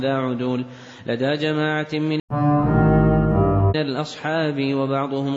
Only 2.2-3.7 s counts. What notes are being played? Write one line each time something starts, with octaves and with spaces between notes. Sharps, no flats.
D3
A1 D#3
G2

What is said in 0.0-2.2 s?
ذا عدول لدى جماعة من